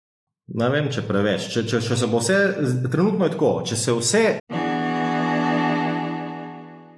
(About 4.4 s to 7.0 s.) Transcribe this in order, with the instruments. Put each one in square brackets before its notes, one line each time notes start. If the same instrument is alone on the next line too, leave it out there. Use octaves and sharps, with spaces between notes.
[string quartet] E3 B3 D4 F#4 G#4